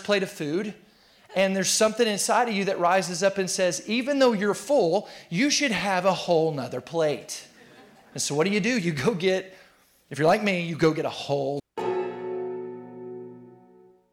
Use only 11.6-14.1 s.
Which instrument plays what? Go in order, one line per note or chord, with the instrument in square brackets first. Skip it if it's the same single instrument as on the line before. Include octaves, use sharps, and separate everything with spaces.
[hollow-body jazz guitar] B2 F3 G#4 [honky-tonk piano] F#3 A4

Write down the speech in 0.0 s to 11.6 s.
plate of food, and there's something inside of you that rises up and says, even though you're full, you should have a whole nother plate. And so, what do you do? You go get, if you're like me, you go get a whole